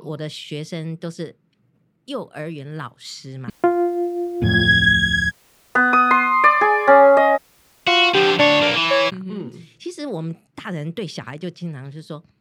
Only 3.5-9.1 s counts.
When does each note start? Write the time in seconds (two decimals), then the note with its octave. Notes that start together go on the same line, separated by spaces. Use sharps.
3.64 F4
4.42 D1 F2 A2 G#6
5.75 B3
5.93 D#6
6.11 C6
6.44 D5
6.61 G#4
6.87 C#4
7.17 D#5
7.87 F4 F#4
8.14 D3 F3 G4
8.39 D2 D4 C#5
8.61 B1 A#3
8.75 E3
8.91 C#5